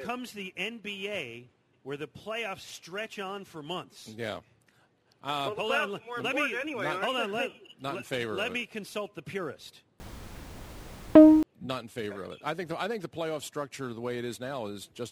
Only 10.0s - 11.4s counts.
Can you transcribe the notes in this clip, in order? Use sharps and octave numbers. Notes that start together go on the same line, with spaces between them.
D#4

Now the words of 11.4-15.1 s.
Not in favor of it. I think the, I think the playoff structure the way it is now is just